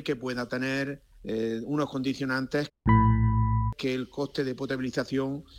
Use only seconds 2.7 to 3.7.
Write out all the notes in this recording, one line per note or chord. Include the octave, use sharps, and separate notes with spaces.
A#1 A2 B5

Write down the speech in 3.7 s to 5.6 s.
que el coste de potabilización